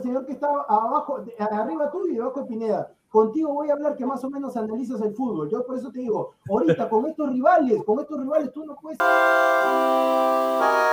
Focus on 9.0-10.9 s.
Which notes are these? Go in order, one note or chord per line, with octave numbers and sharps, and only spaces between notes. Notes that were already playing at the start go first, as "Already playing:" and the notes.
Already playing: E4 G4 C5 F5
C4 E4 G4
F#4 A#4 D#5 G#5